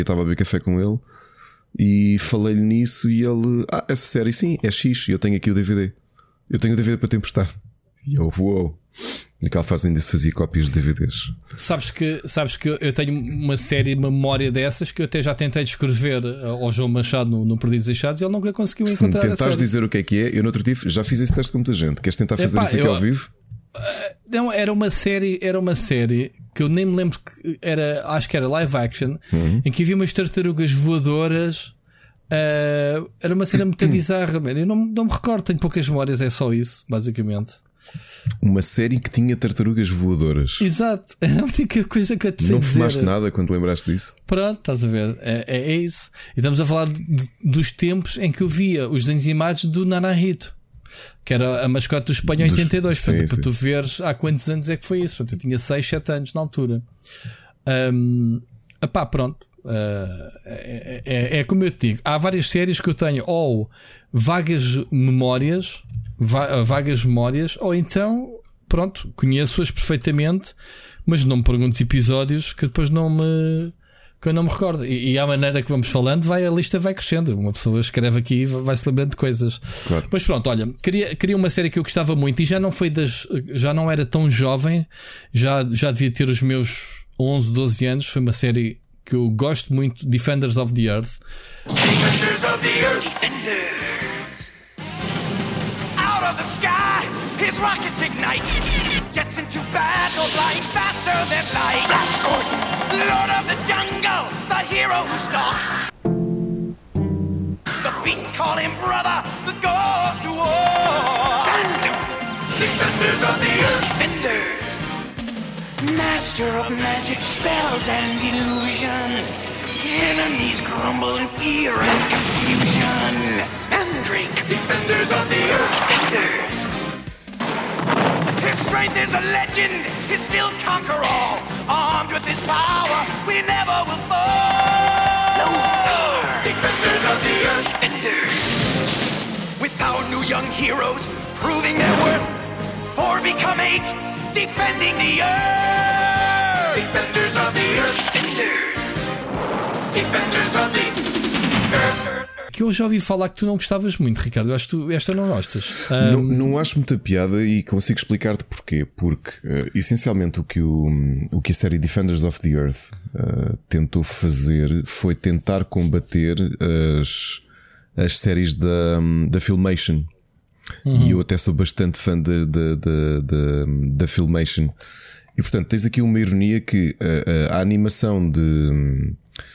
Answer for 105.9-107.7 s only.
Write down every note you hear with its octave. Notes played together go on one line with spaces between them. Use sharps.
C3 E3 F3 A3
F#2 D3 D#3 G3